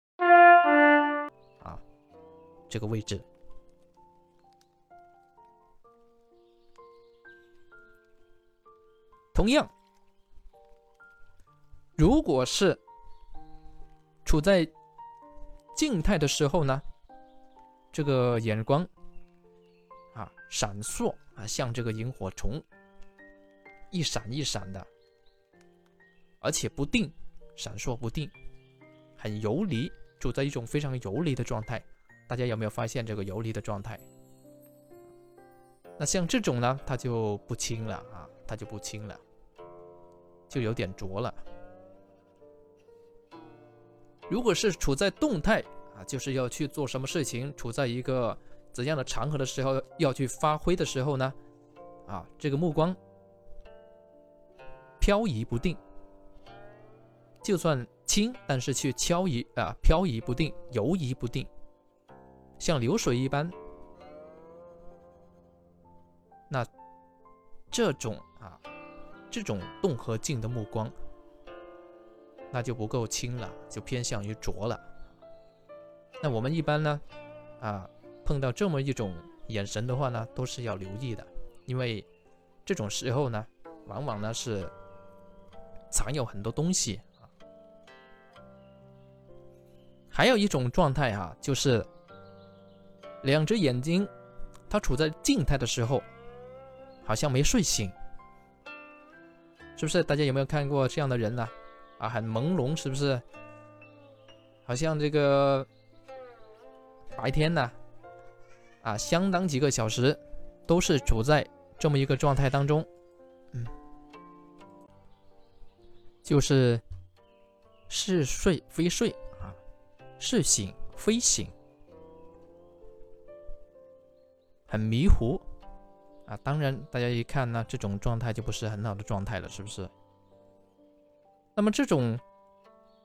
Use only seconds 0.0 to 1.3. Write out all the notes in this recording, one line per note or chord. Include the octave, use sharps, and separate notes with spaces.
F4
D4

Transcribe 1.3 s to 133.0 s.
啊这个位置。同样，如果是处在静态的时候呢，这个眼光啊闪烁啊，像这个萤火虫，一闪一闪的，而且不定，闪烁不定，很游离，处在一种非常游离的状态。大家有没有发现这个游离的状态？那像这种呢，它就不清了啊，它就不清了，就有点浊了。如果是处在动态啊，就是要去做什么事情，处在一个怎样的场合的时候，要去发挥的时候呢？啊，这个目光漂移不定，就算轻，但是去漂移啊，漂移不定，游移不定，像流水一般。那这种啊，这种动和静的目光。那就不够轻了，就偏向于浊了。那我们一般呢，啊，碰到这么一种眼神的话呢，都是要留意的，因为这种时候呢，往往呢是藏有很多东西啊。还有一种状态哈，就是两只眼睛它处在静态的时候，好像没睡醒，是不是？大家有没有看过这样的人呢？啊很朦胧，是不是？好像这个白天呢，啊，相当几个小时都是处在这么一个状态当中，嗯，就是是睡非睡啊，是醒非醒，很迷糊啊。当然，大家一看呢，这种状态就不是很好的状态了，是不是？那么这种